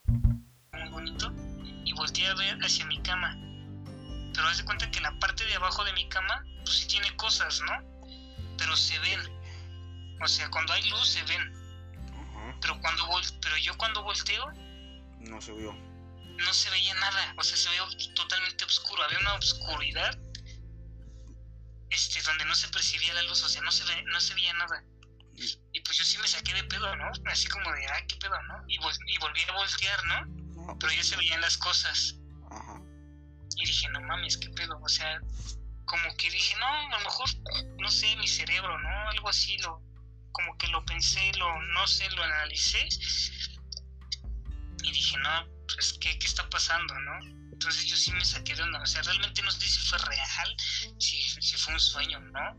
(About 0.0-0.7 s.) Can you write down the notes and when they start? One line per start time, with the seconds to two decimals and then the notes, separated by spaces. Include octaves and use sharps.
0.08 A#2
0.24 A#2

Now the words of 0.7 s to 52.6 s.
muy bonito, y volteé a ver hacia mi cama. Pero haz de cuenta que la parte de abajo de mi cama, pues sí tiene cosas, ¿no? Pero se ven. O sea, cuando hay luz se ven. Pero cuando vol- pero yo cuando volteo, no se vio. no se veía nada. O sea, se veía totalmente oscuro. Había una oscuridad este, donde no se percibía la luz, o sea, no se, ve, no se veía nada. Y pues yo sí me saqué de pedo, ¿no? Así como de, ah, qué pedo, ¿no? Y, vol- y volví a voltear, ¿no? Pero ya se veían las cosas. Ajá. Y dije, no mames, qué pedo. O sea, como que dije, no, a lo mejor, no sé, mi cerebro, ¿no? Algo así, lo, como que lo pensé, lo, no sé, lo analicé. Y dije, no, pues, ¿qué, qué está pasando, no? Entonces yo sí me saqué de onda. O sea, realmente no sé si fue real, si, si fue un sueño, ¿no?